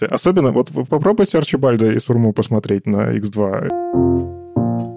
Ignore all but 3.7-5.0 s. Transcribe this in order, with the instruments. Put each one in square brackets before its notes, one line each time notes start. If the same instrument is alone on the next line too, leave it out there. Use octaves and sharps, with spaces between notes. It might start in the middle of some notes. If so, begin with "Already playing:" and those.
Already playing: [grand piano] F4
F2 C3 F3
A#2 F3